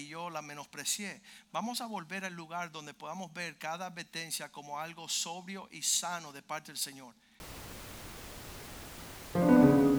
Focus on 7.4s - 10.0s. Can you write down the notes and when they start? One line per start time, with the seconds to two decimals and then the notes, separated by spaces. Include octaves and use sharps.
9.35 F3
9.42 D4
9.49 B3
9.55 D4
9.62 C#3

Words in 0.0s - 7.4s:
y yo la menosprecié. Vamos a volver al lugar donde podamos ver cada advertencia como algo sobrio y sano de parte del Señor